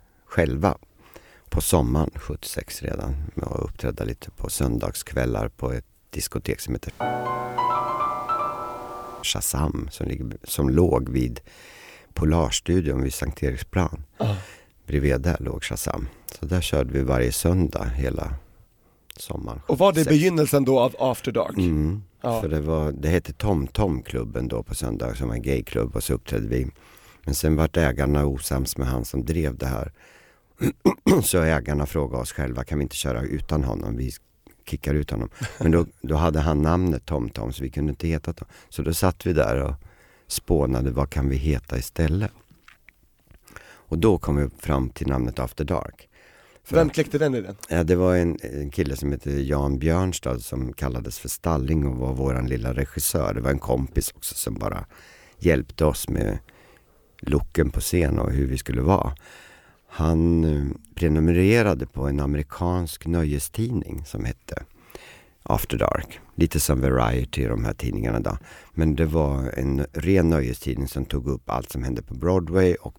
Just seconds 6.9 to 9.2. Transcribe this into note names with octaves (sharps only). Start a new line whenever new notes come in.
B2 A3 D4 F#5
C6
B5
C6
E6
D6
C6
D6
E6
D6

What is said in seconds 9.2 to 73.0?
Shazam som, ligger, som låg vid Polarstudion vid Sankt Eriksplan. Ja. Bredvid där låg Shazam. Så där körde vi varje söndag hela sommaren. Och var det 76. begynnelsen då av After Dark? Mm. Ja. För det, var, det hette Tom Tom klubben då på söndag som var en gayklubb och så uppträdde vi. Men sen vart ägarna osams med han som drev det här. så ägarna frågade oss själva, kan vi inte köra utan honom? Vi kickar ut honom. Men då, då hade han namnet Tom Tom så vi kunde inte heta Tom. Så då satt vi där och spånade, vad kan vi heta istället? Och då kom vi fram till namnet After Dark. För Vem kläckte den idén? Ja, det var en, en kille som hette Jan Björnstad som kallades för Stalling och var våran lilla regissör. Det var en kompis också som bara hjälpte oss med looken på scen och hur vi skulle vara. Han eh, prenumererade på en amerikansk nöjestidning som hette After Dark. Lite som Variety, de här tidningarna då. Men det var en ren nöjestidning som tog upp allt som hände på Broadway och